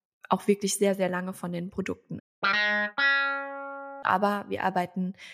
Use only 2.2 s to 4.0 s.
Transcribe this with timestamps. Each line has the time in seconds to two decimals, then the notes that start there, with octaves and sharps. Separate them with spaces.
2.43 G3
2.53 G#3
2.98 C#4